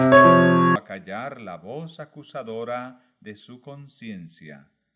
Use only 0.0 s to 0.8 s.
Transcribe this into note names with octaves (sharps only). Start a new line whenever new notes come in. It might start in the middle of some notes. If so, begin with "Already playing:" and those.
Already playing: C3
C#5
F3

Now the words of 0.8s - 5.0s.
acallar la voz acusadora de su conciencia,